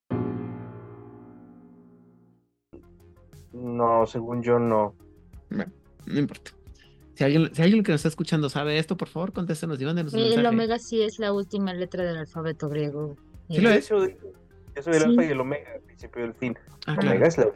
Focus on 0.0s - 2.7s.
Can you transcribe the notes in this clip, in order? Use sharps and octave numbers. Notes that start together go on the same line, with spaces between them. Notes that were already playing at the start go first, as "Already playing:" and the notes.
A#1 G#2 B2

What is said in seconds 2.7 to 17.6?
No, según yo no. Bueno, no importa. Si alguien, si alguien que nos está escuchando sabe esto, por favor, contéstenos y mándenos un El omega sí es la última letra del alfabeto griego. ¿Sí lo es? Yo soy el alfa y el omega, al principio del fin. Ah, omega es la...